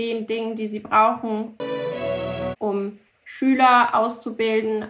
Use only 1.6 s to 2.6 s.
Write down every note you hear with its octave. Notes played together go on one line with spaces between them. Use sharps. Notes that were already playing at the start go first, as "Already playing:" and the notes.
Already playing: C#3 E3 A3 B4 D5
E2 B2 F#3 C#5 E5